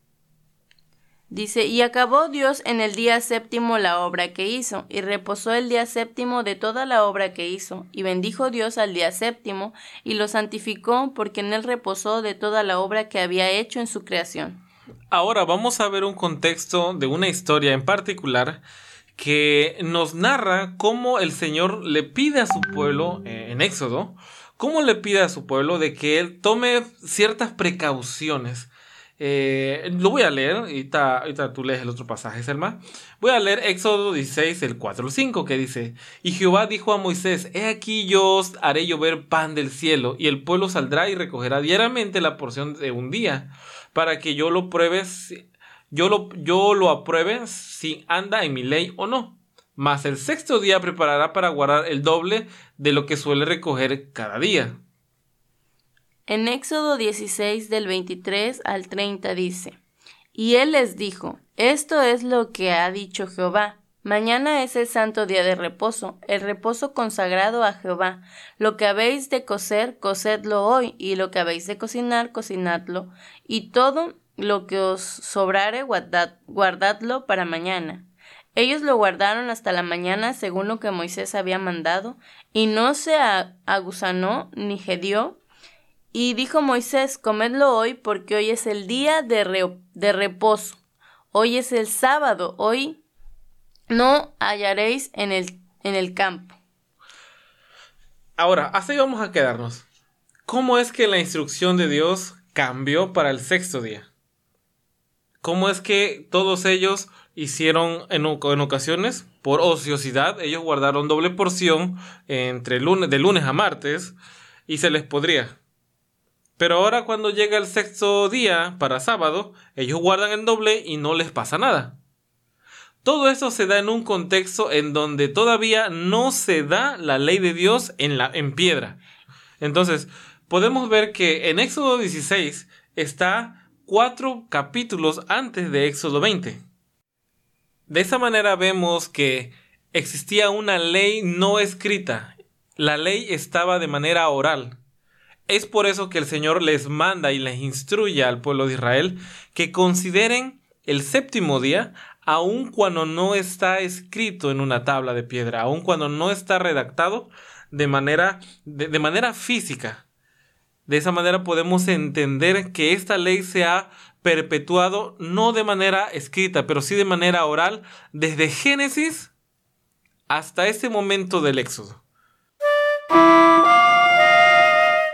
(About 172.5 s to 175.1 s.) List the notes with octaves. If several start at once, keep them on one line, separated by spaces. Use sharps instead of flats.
D5
E4 D6
F5
D#5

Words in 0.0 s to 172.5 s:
Dice, y acabó Dios en el día séptimo la obra que hizo, y reposó el día séptimo de toda la obra que hizo, y bendijo Dios al día séptimo, y lo santificó, porque en él reposó de toda la obra que había hecho en su creación. Ahora vamos a ver un contexto de una historia en particular que nos narra cómo el Señor le pide a su pueblo, eh, en Éxodo, cómo le pide a su pueblo de que él tome ciertas precauciones eh, lo voy a leer, y ahorita tú lees el otro pasaje, Selma. Voy a leer Éxodo 16, el 4 al 5, que dice, Y Jehová dijo a Moisés, He aquí yo os haré llover pan del cielo, y el pueblo saldrá y recogerá diariamente la porción de un día, para que yo lo pruebe, yo lo, yo lo apruebe si anda en mi ley o no. mas el sexto día preparará para guardar el doble de lo que suele recoger cada día. En Éxodo 16 del 23 al 30 dice, Y él les dijo, Esto es lo que ha dicho Jehová. Mañana es el santo día de reposo, el reposo consagrado a Jehová. Lo que habéis de cocer, cocedlo hoy, y lo que habéis de cocinar, cocinadlo, y todo lo que os sobrare, guardadlo para mañana. Ellos lo guardaron hasta la mañana según lo que Moisés había mandado, y no se aguzanó ni gedió. Y dijo Moisés, comedlo hoy, porque hoy es el día de, de reposo. Hoy es el sábado, hoy no hallaréis en el, en el campo. Ahora, así vamos a quedarnos. ¿Cómo es que la instrucción de Dios cambió para el sexto día? ¿Cómo es que todos ellos hicieron en, ocasiones, por ociosidad, ellos guardaron doble porción entre lunes, de lunes a martes y se les podría. Pero ahora cuando llega el sexto día para sábado, ellos guardan el doble y no les pasa nada. Todo eso se da en un contexto en donde todavía no se da la ley de Dios en, la, en piedra. Entonces, podemos ver que en Éxodo 16 está cuatro capítulos antes de Éxodo 20. De esa manera vemos que existía una ley no escrita. La ley estaba de manera oral. Es por eso que el Señor les manda y les instruye al pueblo de Israel que consideren el séptimo día aun cuando no está escrito en una tabla de piedra, aun cuando no está redactado de manera, de manera física. De esa manera podemos entender que esta ley se ha perpetuado no de manera escrita, pero sí de manera oral desde Génesis hasta este momento del Éxodo.